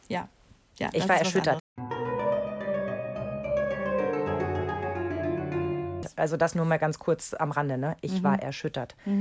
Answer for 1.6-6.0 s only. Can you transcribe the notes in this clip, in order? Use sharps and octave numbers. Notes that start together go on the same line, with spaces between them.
B2
A#4
C#2 B4
D5
C#2 D#5
D#5
G3 D5
C#5
B2 D#5
C#2 D#5
C#2 D5
C#5
G3 C#5
C5
D3 A#4
A4
F#2 G#4
F#4
F#2 G#4
G#4
F#3 F#4
F4
D3 E4
F4
F#2 F#4
F4
F#2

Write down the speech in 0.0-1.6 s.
ja. ja Ich war erschüttert.